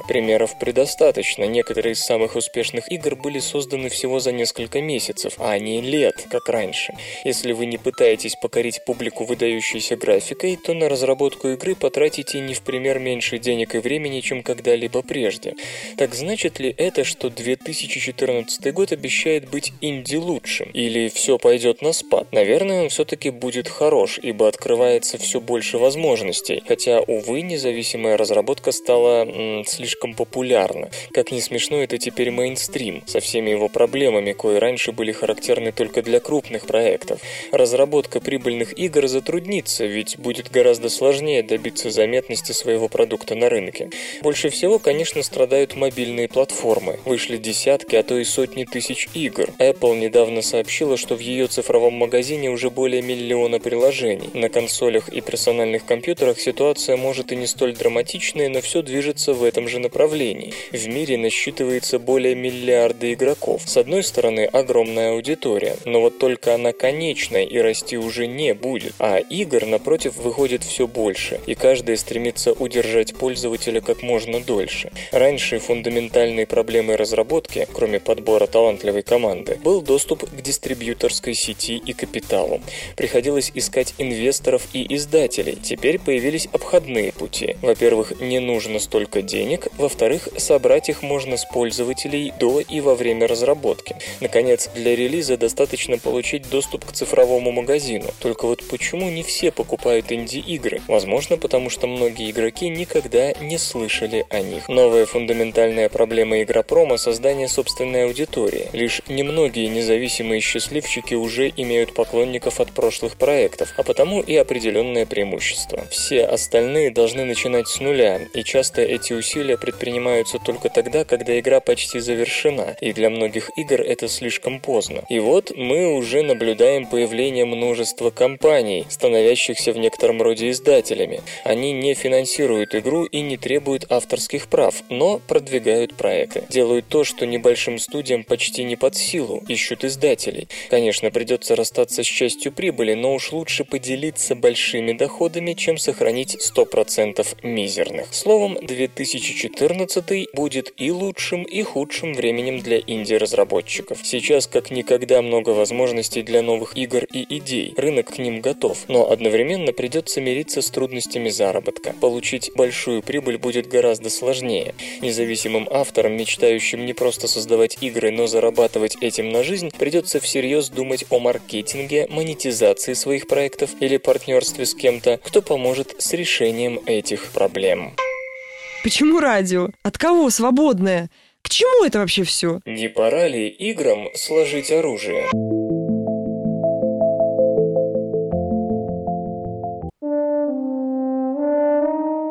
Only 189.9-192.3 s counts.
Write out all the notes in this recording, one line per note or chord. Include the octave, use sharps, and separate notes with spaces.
D4
C4
D4
D#4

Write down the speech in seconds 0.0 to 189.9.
Примеров предостаточно. Некоторые из самых успешных игр были созданы всего за несколько месяцев, а не лет, как раньше. Если вы не пытаетесь покорить публику выдающейся графикой, то на разработку игры потратите не в пример меньше денег и времени, чем когда-либо прежде. Так значит ли это, что 2014 год обещает быть инди лучшим? Или все пойдет на спад? Наверное, он все-таки будет хорош, ибо открывается все больше возможностей, хотя, увы, независимая разработка стала м, слишком популярна. Как ни смешно, это теперь мейнстрим, со всеми его проблемами, кои раньше были характерны только для крупных проектов. Разработка прибыльных игр затруднится, ведь будет гораздо сложнее добиться заметности своего продукта на рынке. Больше всего, конечно, страдают мобильные платформы. Вышли десятки, а то и сотни тысяч игр. Apple недавно сообщила, что в ее цифровом магазине уже более миллиона миллиона приложений. На консолях и персональных компьютерах ситуация может и не столь драматичная, но все движется в этом же направлении. В мире насчитывается более миллиарда игроков. С одной стороны, огромная аудитория, но вот только она конечная и расти уже не будет. А игр, напротив, выходит все больше, и каждая стремится удержать пользователя как можно дольше. Раньше фундаментальной проблемой разработки, кроме подбора талантливой команды, был доступ к дистрибьюторской сети и капиталу. Приходилось приходилось искать инвесторов и издателей. Теперь появились обходные пути. Во-первых, не нужно столько денег. Во-вторых, собрать их можно с пользователей до и во время разработки. Наконец, для релиза достаточно получить доступ к цифровому магазину. Только вот почему не все покупают инди-игры? Возможно, потому что многие игроки никогда не слышали о них. Новая фундаментальная проблема игропрома– создание собственной аудитории. Лишь немногие независимые счастливчики уже имеют поклонников от прошлых проектов, а потому и определенное преимущество. Все остальные должны начинать с нуля, и часто эти усилия предпринимаются только тогда, когда игра почти завершена, и для многих игр это слишком поздно. И вот мы уже наблюдаем появление множества компаний, становящихся в некотором роде издателями. Они не финансируют игру и не требуют авторских прав, но продвигают проекты. Делают то, что небольшим студиям почти не под силу, ищут издателей. Конечно, придется расстаться с частью прибыли, но уж лучше поделиться большими доходами, чем сохранить 100% мизерных. Словом, 2014 будет и лучшим, и худшим временем для инди-разработчиков. Сейчас как никогда много возможностей для новых игр и идей. Рынок к ним готов, но одновременно придется мириться с трудностями заработка. Получить большую прибыль будет гораздо сложнее. Независимым авторам, мечтающим не просто создавать игры, но зарабатывать этим на жизнь, придется всерьез думать о маркетинге, монетизации своих проектов или партнерстве с кем-то, кто поможет с решением этих проблем. Почему радио? От кого свободное? К чему это вообще все? Не пора ли играм сложить оружие?